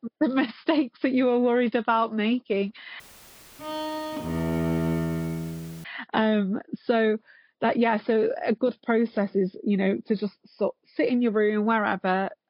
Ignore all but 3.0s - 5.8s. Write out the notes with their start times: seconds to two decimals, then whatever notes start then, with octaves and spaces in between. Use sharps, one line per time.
3.61 D#4
4.21 E2